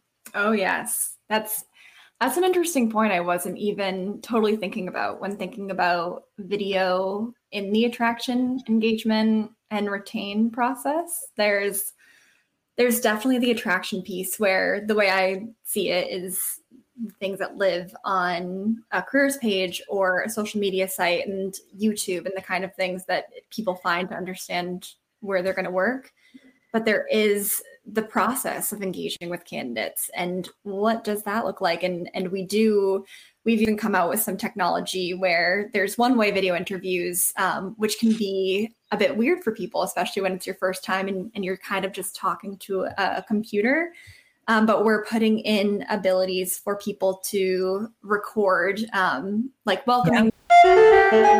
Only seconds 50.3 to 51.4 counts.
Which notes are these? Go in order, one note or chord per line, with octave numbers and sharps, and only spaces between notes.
F5
F#4
A4
G4
A3
G#5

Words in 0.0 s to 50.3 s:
Oh yes. That's that's an interesting point I wasn't even totally thinking about when thinking about video in the attraction, engagement and retain process. There's there's definitely the attraction piece where the way I see it is things that live on a careers page or a social media site and YouTube and the kind of things that people find to understand where they're going to work but there is the process of engaging with candidates and what does that look like and and we do we've even come out with some technology where there's one way video interviews um, which can be a bit weird for people especially when it's your first time and, and you're kind of just talking to a, a computer um, but we're putting in abilities for people to record um, like welcoming yeah.